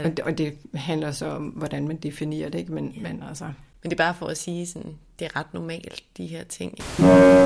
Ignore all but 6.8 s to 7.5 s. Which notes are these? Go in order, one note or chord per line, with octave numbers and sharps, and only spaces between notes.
F#2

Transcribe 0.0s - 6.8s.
Og det, og det handler så om, hvordan man definerer det, ikke? Men, ja. men altså... Men det er bare for at sige, sådan, det er ret normalt, de her ting,